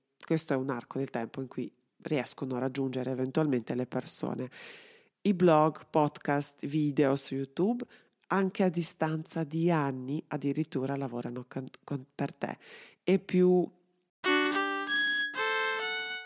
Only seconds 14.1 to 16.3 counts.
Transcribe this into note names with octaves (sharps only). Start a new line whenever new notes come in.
D4 F#4
G4
G#6
A4 C5
F#5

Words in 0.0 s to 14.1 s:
questo è un arco del tempo in cui riescono a raggiungere eventualmente le persone. I blog, podcast, video su YouTube anche a distanza di anni addirittura lavorano con, con, per te e più